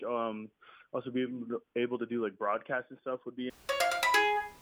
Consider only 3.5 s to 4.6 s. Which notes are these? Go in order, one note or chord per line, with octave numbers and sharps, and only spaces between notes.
C#5
F5
F5
B5
G#4